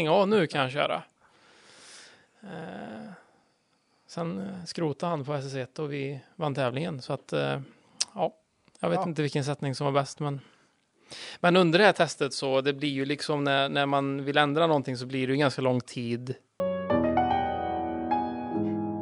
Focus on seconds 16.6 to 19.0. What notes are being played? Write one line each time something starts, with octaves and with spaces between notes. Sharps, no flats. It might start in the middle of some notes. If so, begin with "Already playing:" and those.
Already playing: F#2 C#5
E2 B2 D5
D#5
F#5
G5
G#5
G#2 E3